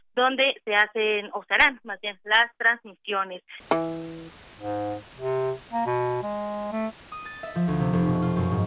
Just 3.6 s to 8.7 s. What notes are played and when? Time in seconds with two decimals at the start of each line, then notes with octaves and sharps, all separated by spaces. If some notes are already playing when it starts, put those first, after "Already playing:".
3.71 E3
4.61 G#2
5.17 C3
5.73 A#3
5.86 B2
6.23 G#3
6.72 A3
7.12 D#6
7.25 A6
7.43 E5
7.56 F3
7.68 D2
7.80 C3
7.93 F1
8.07 B2
8.22 F4
8.36 F#2
8.51 G#2